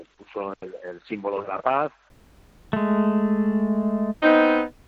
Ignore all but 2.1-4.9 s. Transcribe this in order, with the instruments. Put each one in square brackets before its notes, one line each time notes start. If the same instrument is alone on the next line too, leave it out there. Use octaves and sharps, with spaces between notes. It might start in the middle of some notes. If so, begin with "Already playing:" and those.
[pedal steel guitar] G#3 A3
[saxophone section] B3 C4 D#4